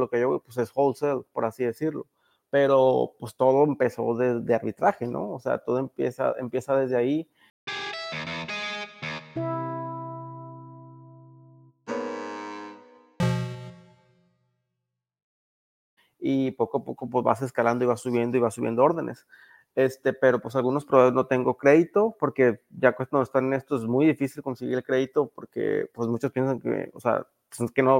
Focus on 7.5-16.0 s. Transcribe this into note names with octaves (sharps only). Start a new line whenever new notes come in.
G4 G#4
E5
D#2
E2
G#4 D#5
D#2
C3 E4 E5
G#2 A#3 B3 C#5
B2 F3